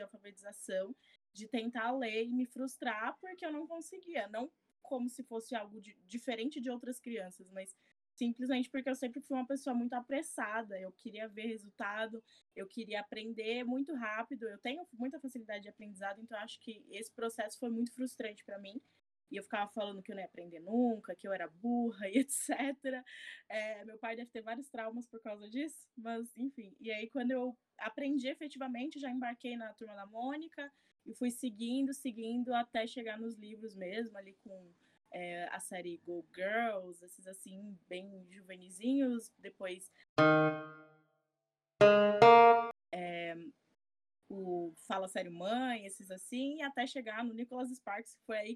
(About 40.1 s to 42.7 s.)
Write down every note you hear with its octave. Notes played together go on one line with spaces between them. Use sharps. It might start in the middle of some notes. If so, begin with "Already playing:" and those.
D#3
G#3
A#3